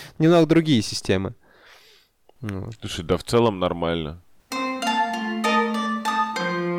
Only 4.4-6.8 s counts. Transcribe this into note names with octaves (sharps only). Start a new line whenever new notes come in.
C4 C5
A#3 F5 A5
A3 F4
A#4 D#5 A5
D5
A5 D#6
F3 C5